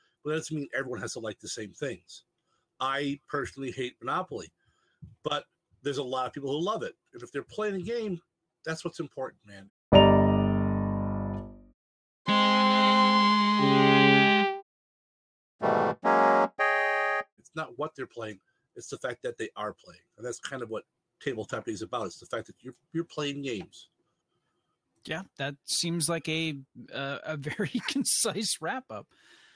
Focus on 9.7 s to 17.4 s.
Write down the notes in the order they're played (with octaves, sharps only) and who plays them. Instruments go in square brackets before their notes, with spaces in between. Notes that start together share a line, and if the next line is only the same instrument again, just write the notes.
[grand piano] G1 G3 D5 D#5 A#5 F7
[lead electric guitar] G#3 [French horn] C4 [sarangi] C6
[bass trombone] C#3 [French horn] G4
[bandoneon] G#2 B2 D#3 E3 G3 A3
F#3 G#3 A#3 C#4
G#4 C#5 D#5 G5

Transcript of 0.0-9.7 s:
but that doesn't mean everyone has to like the same things. I personally hate Monopoly, but there's a lot of people who love it. And if they're playing a game, that's what's important, man.